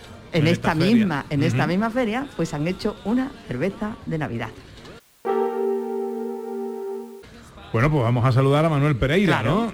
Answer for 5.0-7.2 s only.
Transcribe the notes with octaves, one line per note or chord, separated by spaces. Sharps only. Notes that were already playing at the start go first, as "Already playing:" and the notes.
A#3 G4 A4 A#4